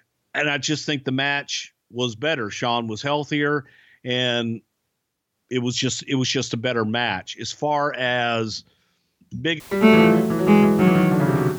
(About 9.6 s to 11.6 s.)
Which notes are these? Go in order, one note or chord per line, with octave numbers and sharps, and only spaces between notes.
G3
F#3 A3
E3
F3
F#3
E3
F#3
E3 G#3
E3
D#3 F#3
E3
D#3
D3
C#3
C3
B2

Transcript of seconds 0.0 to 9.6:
And I just think the match was better. Shawn was healthier and it was just it was just a better match. As far as big